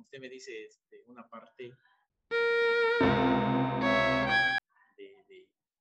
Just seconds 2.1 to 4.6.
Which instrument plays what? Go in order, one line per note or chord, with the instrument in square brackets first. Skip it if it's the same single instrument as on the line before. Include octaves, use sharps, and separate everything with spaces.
[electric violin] A#4
[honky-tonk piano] C#2 C3
[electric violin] C#5 E5
G5 G#6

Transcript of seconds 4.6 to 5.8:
de,